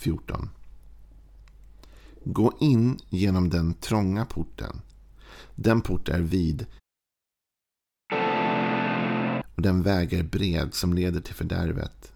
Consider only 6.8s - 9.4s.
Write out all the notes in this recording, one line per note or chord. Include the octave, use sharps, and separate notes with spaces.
C3 F3 A3 B3 D4 A4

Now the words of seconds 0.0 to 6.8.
14. Gå in genom den trånga porten. Den port är vid